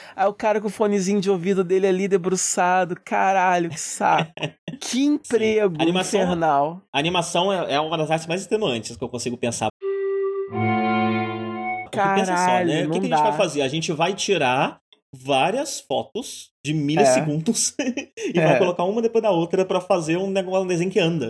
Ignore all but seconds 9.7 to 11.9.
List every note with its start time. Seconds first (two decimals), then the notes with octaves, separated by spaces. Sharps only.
9.81 G4
10.53 A2 F4 F#5
11.53 F#5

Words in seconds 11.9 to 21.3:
Porque Caralho, pensa só, né? O que, que a gente vai fazer? A gente vai tirar várias fotos de milissegundos é. e é. vai colocar uma depois da outra para fazer um negócio um desenho que anda.